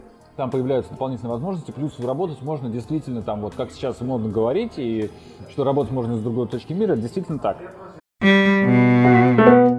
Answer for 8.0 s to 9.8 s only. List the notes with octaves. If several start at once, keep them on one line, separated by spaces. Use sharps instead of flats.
G3
B2
F#4
A3
B3